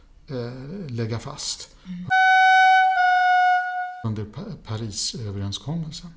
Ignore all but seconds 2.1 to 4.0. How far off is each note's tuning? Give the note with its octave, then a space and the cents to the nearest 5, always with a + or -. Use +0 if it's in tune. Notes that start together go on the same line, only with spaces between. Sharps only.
F#5 +30
F#5 -25